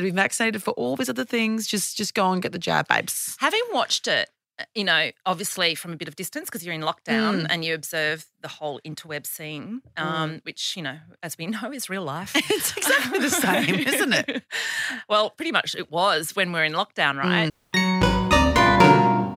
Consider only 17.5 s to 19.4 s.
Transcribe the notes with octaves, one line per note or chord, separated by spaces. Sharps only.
F#3 A#6 C#7
A1 B4
D2 C4 D5 A#5 D#6
G2 B2 C#4 F4 B4 D5 C6
D3 F#3 A#4